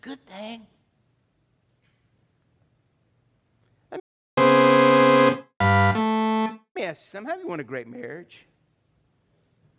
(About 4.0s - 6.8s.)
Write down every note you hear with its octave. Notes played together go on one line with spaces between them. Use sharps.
C#3 B3 C4 G#4 C5
G2 F5 B5
A3